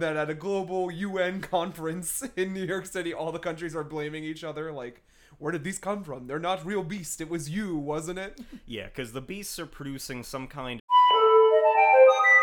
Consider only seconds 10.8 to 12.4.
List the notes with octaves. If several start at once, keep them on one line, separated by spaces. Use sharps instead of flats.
B5
A4
D#5
A5
G5
C5
D#6
B6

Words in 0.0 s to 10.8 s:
then at a global UN conference in New York City, all the countries are blaming each other. Like, where did these come from? They're not real beasts. It was you, wasn't it? Yeah, because the beasts are producing some kind